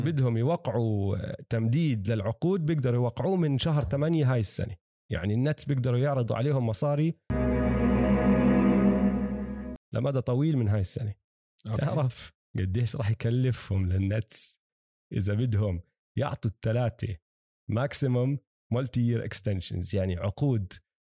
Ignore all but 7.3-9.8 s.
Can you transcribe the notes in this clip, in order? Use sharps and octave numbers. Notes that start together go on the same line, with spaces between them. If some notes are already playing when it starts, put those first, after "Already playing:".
Already playing: C2 B2 G#3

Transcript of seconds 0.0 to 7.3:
بدهم يوقعوا آه، تمديد للعقود بيقدروا يوقعوه من شهر 8 هاي السنة. يعني ال Nets بيقدروا يعرضوا عليهم مصاري